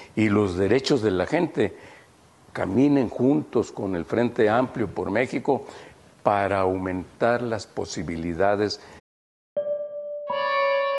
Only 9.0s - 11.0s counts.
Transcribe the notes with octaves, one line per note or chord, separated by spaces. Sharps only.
D5
C#5 D5 B5